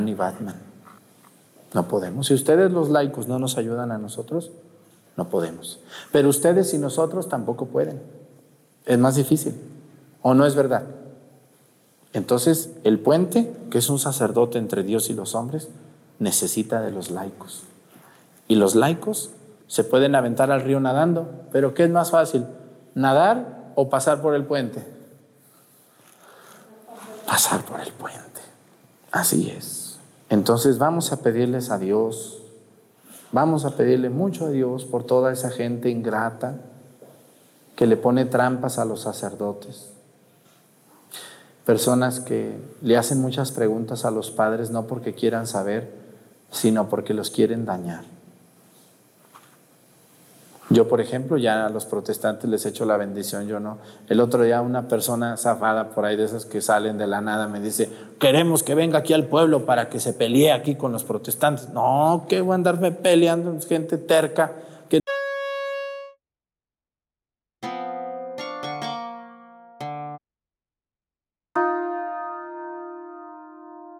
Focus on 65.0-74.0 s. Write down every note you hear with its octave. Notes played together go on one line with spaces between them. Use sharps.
C#5
F3 B3 C4
D4 F5 C#6
D3 C#6
A#3 C#6 D6
D3
D#4 F4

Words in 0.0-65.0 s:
ni Batman. No podemos. Si ustedes los laicos no nos ayudan a nosotros, no podemos. Pero ustedes y nosotros tampoco pueden. Es más difícil. ¿O no es verdad? Entonces, el puente, que es un sacerdote entre Dios y los hombres, necesita de los laicos. Y los laicos se pueden aventar al río nadando, pero ¿qué es más fácil? ¿Nadar o pasar por el puente? Pasar por el puente. Así es. Entonces vamos a pedirles a Dios, vamos a pedirle mucho a Dios por toda esa gente ingrata que le pone trampas a los sacerdotes. Personas que le hacen muchas preguntas a los padres no porque quieran saber, sino porque los quieren dañar. Yo, por ejemplo, ya a los protestantes les echo la bendición, yo no. El otro día una persona zafada por ahí de esas que salen de la nada me dice, queremos que venga aquí al pueblo para que se pelee aquí con los protestantes. No, que voy a andarme peleando, gente terca que